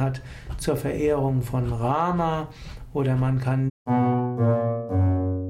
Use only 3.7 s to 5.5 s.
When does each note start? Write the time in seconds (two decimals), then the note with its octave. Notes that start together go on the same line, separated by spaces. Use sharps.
3.87 B2
4.38 A#2
4.89 F#2